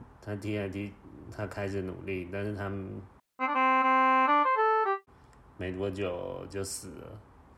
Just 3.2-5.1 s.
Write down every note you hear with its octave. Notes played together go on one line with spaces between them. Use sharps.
C4
D4
C4
C4
D4
C5
A4
G4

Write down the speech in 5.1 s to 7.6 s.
没多久就死了。